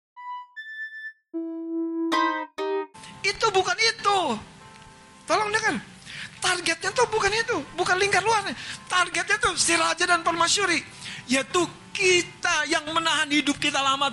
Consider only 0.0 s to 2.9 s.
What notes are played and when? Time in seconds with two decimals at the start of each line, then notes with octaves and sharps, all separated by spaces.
0.16 B5
0.56 A6
1.33 E4
2.12 D#4 C5 B5
2.58 D#4 G4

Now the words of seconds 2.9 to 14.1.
itu bukan itu. Tolong dengar. Targetnya tuh bukan itu, bukan lingkar luarnya. Targetnya tuh si raja dan permasyuri, yaitu kita yang menahan hidup kita lama